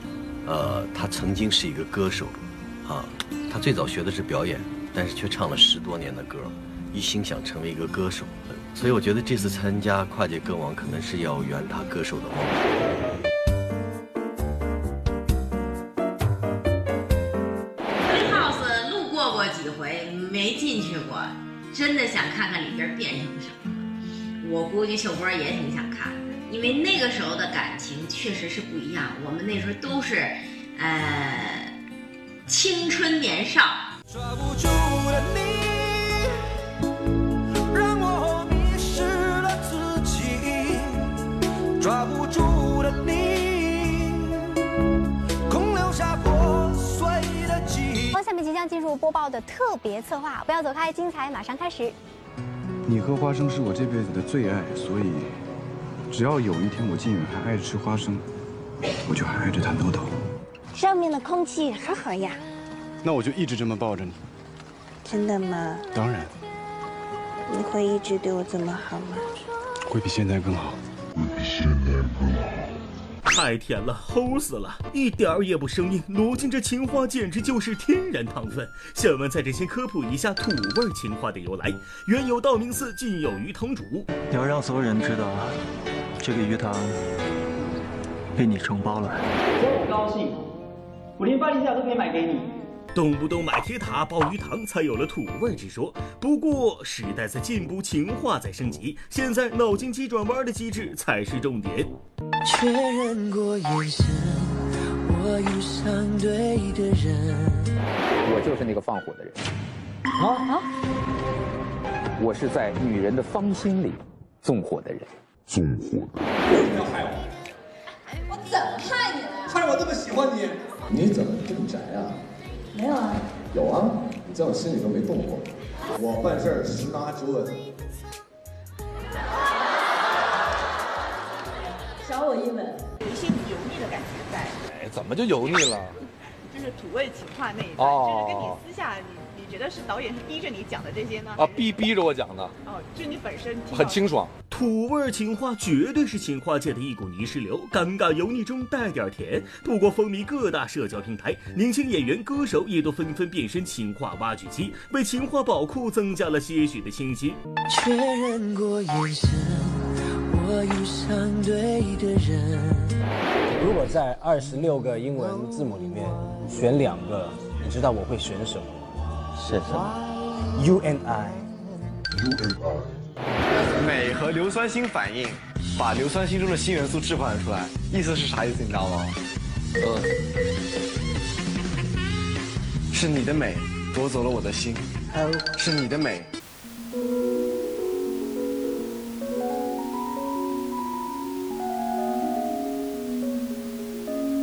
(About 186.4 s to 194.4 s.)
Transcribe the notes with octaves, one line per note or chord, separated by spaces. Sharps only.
A#3
A#3
B3 B4
A#4
B3 B4
F#4
D#4
F4
G#4
F#4 A#4
C#4
A#3
G#4
C#4 B4
G#4
F4 A#4
A#3
A#3
A#3
B3 C#5
B4
G#4 F#5
C#4 G#5
F#4
B3 A#5
G#4 B5
C#4 A#5
C#5
C#4 B5
F#4
B3
B3
B5
F4 A#5
B5
F4 A#5
C#4
F#4
F#4
A#3 G#5
F#5
A#3 F5
A#3 G#5
F#5
F#4 D#5
B3 F#5
D#4 F5
G#4 D#5
C#4
G#4
G#4
B3
B3
A#3 C#5
A#3
G#4
A#3
G#4
F4
C#4 D#5
C#4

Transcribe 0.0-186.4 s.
呃，他曾经是一个歌手，啊，他最早学的是表演，但是却唱了十多年的歌，一心想成为一个歌手，所以我觉得这次参加跨界歌王，可能是要圆他歌手的梦。House 路过过几回，没进去过，真的想看看里边变成什么。我估计秀波也挺想看的，因为那个时候的感情确实是不一样。我们那时候都是，呃，青春年少。抓不住的你，让我迷失了自己。抓不住的你，空留下破碎的记忆。好，下面即将进入播报的特别策划，不要走开，精彩马上开始。你和花生是我这辈子的最爱，所以只要有一天我靳远还爱着吃花生，我就还爱着他豆豆。上面的空气好好呀，那我就一直这么抱着你。真的吗？当然你会一直对我这么好吗？会比现在更好。会比现在更好。太甜了，齁死了，一点儿也不生硬。罗晋这情话简直就是天然糖分。下文在这先科普一下土味情话的由来。原有道明寺近有鱼塘主，你要让所有人知道，这个鱼塘被你承包了。我很高兴，我连巴黎塔都可以买给你。动不动买铁塔鲍鱼塘，才有了土味之说。不过时代在进步，情话在升级，现在脑筋急转弯的机制才是重点。确认过眼神，我遇上对的人。我就是那个放火的人。啊啊！我是在女人的芳心里纵火的人。纵火的人。不要害我！我怎么害你了呀？害我这么喜欢你？你怎么这么宅啊？没有啊。有啊，你在我心里都没动过。我办事儿十拿九稳。少我一吻。有一些油腻的感觉在。哎，怎么就油腻了？就是土味情话那一段，哦就是跟你私下你你觉得是导演是逼着你讲的这些呢？啊，逼逼着我讲的。哦，就你本身很清爽。土味情话绝对是情话界的一股泥石流，尴尬油腻中带点甜。不过风靡各大社交平台，年轻演员、歌手也都纷纷变身情话挖掘机，为情话宝库增加了些许的清新。确认过眼神，我遇上对的人。如果在二十六个英文字母里面选两个，你知道我会选什么？是什么？U and I。U and I。镁和硫酸锌反应，把硫酸锌中的锌元素置换出来，意思是啥意思？你知道吗？呃，是你的美夺走了我的心，是你的美